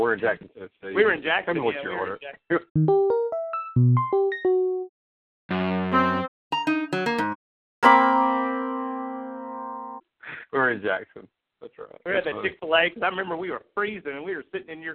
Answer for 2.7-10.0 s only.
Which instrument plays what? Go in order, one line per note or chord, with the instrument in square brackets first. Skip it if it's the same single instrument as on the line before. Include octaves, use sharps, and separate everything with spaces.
[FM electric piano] D#3
G4
A#4
E5
E6
B2
C6
G4
A#6
F#4
[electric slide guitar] F#2
[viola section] C4
[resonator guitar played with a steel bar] A#5
D#4
F#3
A#3
G#2
[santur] A#3 C4 B5 D6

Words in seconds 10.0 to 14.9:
we were in Jackson. That's right. We were at That's the. Chick Fil A because I remember we were freezing and we were sitting in your